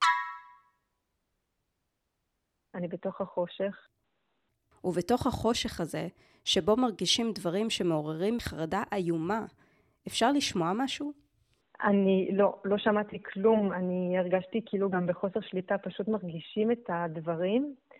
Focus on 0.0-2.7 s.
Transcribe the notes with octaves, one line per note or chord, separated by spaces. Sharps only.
B5 C#6 E6 G#6 A#6 C7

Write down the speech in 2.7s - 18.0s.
אני בתוך החושך. ובתוך החושך הזה, שבו מרגישים דברים שמעוררים חרדה איומה, אפשר לשמוע משהו? אני לא, לא שמעתי כלום, אני הרגשתי כאילו גם בחוסר שליטה, פשוט מרגישים את הדברים,